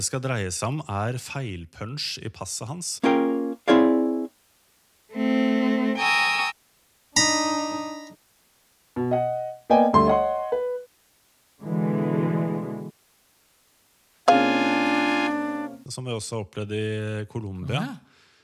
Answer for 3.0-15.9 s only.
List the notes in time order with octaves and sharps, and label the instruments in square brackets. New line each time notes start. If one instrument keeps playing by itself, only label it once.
[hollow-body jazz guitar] A#3 C#4 F4 G#4 A#4 G5
C4 E4 G#4 C#5 D5 F5
[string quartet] A3 C4
G5 G#5 A#5 C#6 D#6 E6
[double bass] D4 D#4 [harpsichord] A#5 B5
[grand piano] B2
D#5 F#5
A#3 B3 D5 D#5 G5 G#5
D2 G3 A3 C6
C#5 D#5 F#5 C6
B4
[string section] B2 D3 E3 G#3
[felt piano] C3 A#3 C#4 [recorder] D4 [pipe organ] F4 G#5 [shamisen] G#4 F5